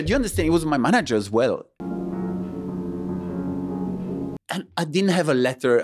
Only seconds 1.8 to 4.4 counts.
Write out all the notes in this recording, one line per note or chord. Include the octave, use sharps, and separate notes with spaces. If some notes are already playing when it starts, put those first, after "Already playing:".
Already playing: A2 F#3 C#4 F4
A1
A2 F#3 C#4 F4
F2
D3 F#3
F2
D3 F#3
F2
C#3 F#3 C#4 G#4
F2
C#3 F#3 C#4 G#4
F1
F2 C#3 G#3